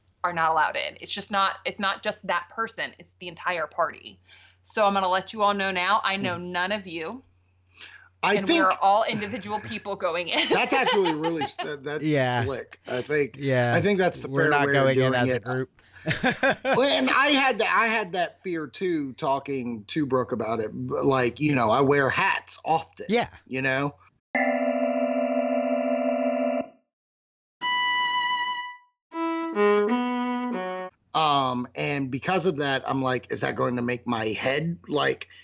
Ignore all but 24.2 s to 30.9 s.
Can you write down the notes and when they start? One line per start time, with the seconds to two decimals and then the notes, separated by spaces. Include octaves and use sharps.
24.35 B3 C4 D5 E5 F5
27.62 B5
29.13 E4
29.55 G#3
29.90 B3
30.53 F#3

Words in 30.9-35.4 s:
um, and because of that, I'm like, is that going to make my head like